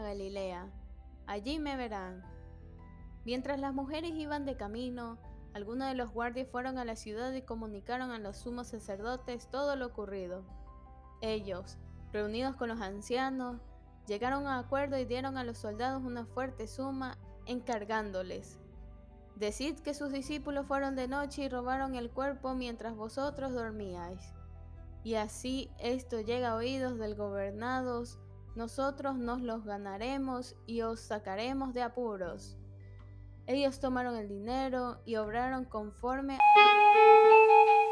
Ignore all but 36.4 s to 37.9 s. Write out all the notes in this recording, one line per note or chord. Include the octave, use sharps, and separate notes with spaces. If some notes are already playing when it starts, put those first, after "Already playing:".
Already playing: G#5
G#4
A4
A5
G#5
G#5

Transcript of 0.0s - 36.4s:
Galilea, allí me verán. Mientras las mujeres iban de camino, algunos de los guardias fueron a la ciudad y comunicaron a los sumos sacerdotes todo lo ocurrido. Ellos, reunidos con los ancianos, Llegaron a acuerdo y dieron a los soldados una fuerte suma, encargándoles. Decid que sus discípulos fueron de noche y robaron el cuerpo mientras vosotros dormíais. Y así esto llega a oídos del gobernados, nosotros nos los ganaremos y os sacaremos de apuros. Ellos tomaron el dinero y obraron conforme